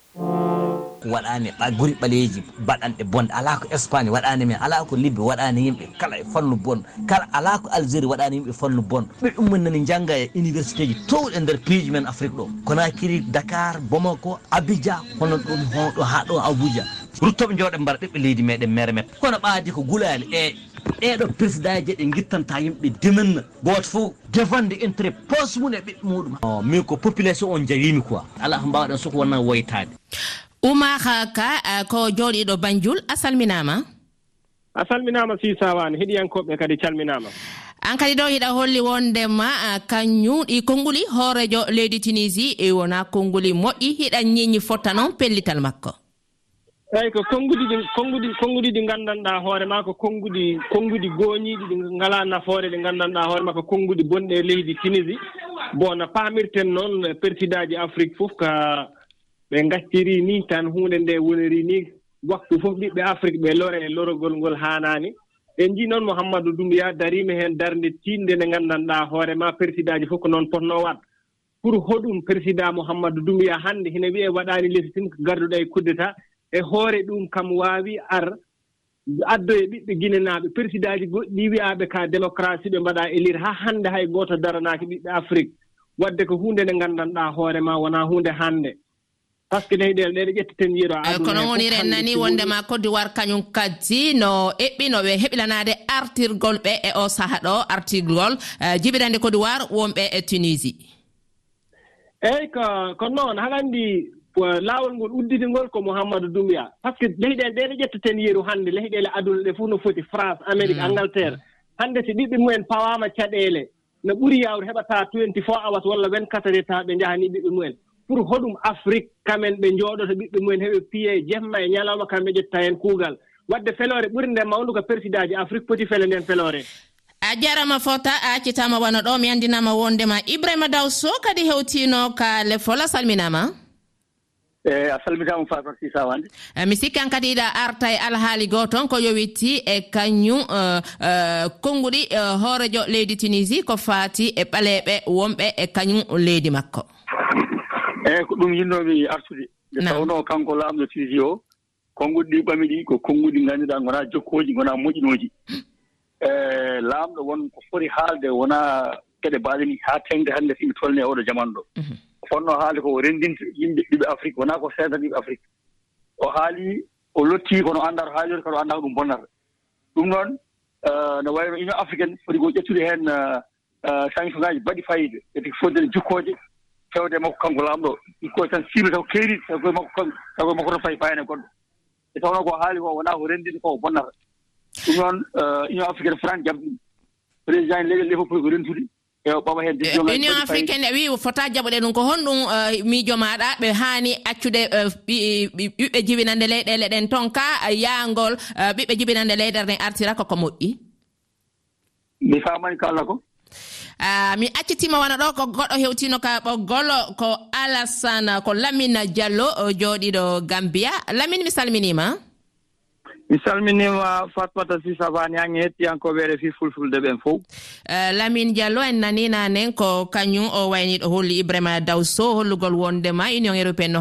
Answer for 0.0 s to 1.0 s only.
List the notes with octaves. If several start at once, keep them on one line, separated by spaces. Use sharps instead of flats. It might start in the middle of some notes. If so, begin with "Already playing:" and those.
D2 D3 F3